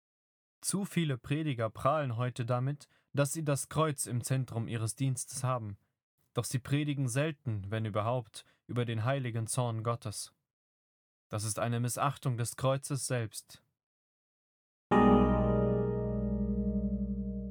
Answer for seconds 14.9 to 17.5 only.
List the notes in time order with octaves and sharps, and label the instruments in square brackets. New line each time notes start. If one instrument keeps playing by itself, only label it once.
[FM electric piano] B1 G3 G#3 A#4 D5 D#5